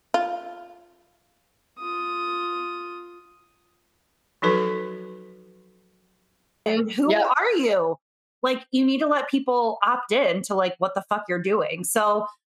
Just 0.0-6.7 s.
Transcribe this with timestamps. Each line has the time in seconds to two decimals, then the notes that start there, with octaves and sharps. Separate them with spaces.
0.14 F4
1.79 F4 D#6
4.42 F3 F#3 D#4 F#4 A4 B4